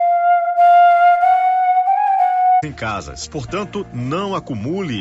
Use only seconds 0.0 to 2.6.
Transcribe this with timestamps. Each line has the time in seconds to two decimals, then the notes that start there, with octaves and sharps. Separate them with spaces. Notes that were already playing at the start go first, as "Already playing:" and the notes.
Already playing: F5
0.56 F5
1.21 F#5
1.86 G5
1.96 G#5
2.07 G5
2.18 F#5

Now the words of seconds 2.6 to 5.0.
em casas. Portanto, não acumule